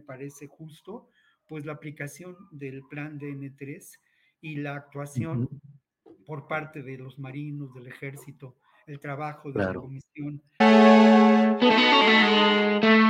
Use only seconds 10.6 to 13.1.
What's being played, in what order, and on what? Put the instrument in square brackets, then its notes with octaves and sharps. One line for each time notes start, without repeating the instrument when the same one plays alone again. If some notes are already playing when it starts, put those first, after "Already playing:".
Already playing: [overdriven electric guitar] A3 [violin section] G#4 C#5 F#5 A5
[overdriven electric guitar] B3 [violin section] D#4 F#4 A4 D#5 A5
[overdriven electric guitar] A3
B3
C#4
G#3
A3
G#3
A3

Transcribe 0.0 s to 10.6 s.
parece justo, pues la aplicación del plan DN3 y la actuación por parte de los marinos, del ejército, el trabajo de la Comisión